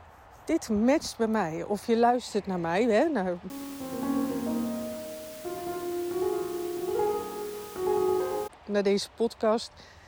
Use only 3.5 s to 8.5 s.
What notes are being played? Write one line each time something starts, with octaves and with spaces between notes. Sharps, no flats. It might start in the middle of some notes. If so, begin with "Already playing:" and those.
Already playing: C#4
C4
A#3
C#4
C4
A#3
D#4
F4
F4
F4
F#4
G#4
F4
F#4
G#4
A#4
G#4
F#4
G#4
F#4
G#4
C5
G#4